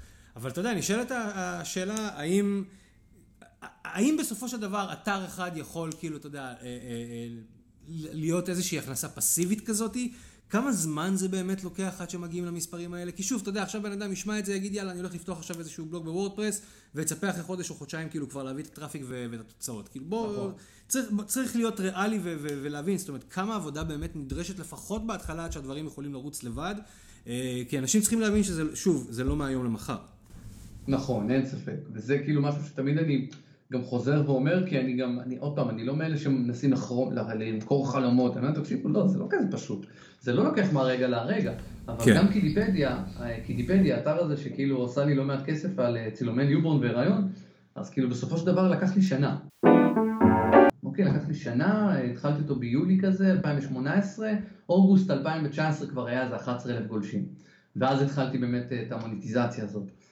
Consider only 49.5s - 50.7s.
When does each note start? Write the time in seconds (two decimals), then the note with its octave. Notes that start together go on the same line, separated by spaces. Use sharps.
49.63 E3 F3 G#3 B3 D4 D#4
49.96 A3
50.21 F#2 A2
50.52 A#3 C#4 D4 F#4 G4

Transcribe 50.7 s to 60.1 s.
אוקיי, לקח לי שנה, התחלתי אותו ביולי כזה, 2018, אוגוסט 2019 כבר היה איזה 11,000 גולשים. ואז התחלתי באמת אה, את המוניטיזציה הזאת.